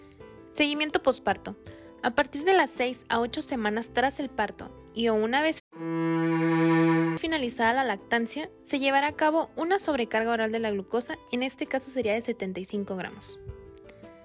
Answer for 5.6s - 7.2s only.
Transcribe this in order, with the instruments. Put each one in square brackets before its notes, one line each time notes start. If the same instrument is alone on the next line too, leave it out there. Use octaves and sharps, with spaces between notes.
[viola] E3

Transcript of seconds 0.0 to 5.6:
Seguimiento posparto. A partir de las 6 a 8 semanas tras el parto y o una vez